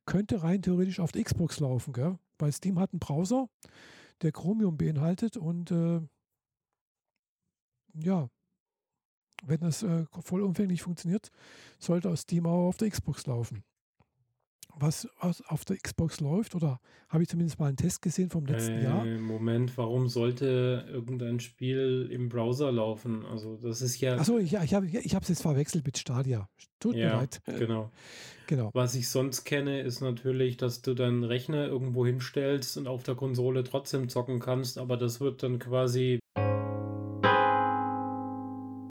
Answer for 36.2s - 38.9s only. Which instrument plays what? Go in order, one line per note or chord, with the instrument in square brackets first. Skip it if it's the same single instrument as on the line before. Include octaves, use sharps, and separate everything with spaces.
[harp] G#2 C#4 D#7
[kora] C4 G#4 B4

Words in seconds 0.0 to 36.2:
könnte rein theoretisch auf der Xbox laufen, gell? weil Steam hat einen Browser, der Chromium beinhaltet und äh, ja, wenn das äh, vollumfänglich funktioniert, sollte aus Steam auch auf der Xbox laufen was, was auf der Xbox läuft? Oder habe ich zumindest mal einen Test gesehen vom letzten äh, Jahr? Moment, warum sollte irgendein Spiel im Browser laufen? Also das ist ja. Achso, ich, ich habe ich es jetzt verwechselt mit Stadia. Tut ja, mir leid. Genau. genau. Was ich sonst kenne, ist natürlich, dass du deinen Rechner irgendwo hinstellst und auf der Konsole trotzdem zocken kannst, aber das wird dann quasi